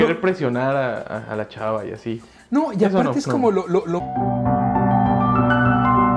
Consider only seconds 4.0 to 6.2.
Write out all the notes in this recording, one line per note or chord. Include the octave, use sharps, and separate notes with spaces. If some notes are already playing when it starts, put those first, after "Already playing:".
Already playing: C2 F#5
B2 G3 G5
C2 A5
G5
B2 G3 A5
G5
C2 G5
D6
B2 G3 E6
F#6
C2 E6
C6
B2 G3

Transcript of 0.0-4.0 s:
querer presionar a, a- a la chava y así. No, y Eso aparte no, es no. como lo, lo- lo